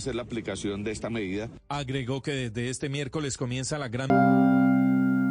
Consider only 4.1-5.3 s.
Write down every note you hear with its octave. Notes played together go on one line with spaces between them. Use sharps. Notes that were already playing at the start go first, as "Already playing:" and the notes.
Already playing: C3 G3 F5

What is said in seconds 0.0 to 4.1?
ser la aplicación de esta medida. Agregó que desde este miércoles comienza la gran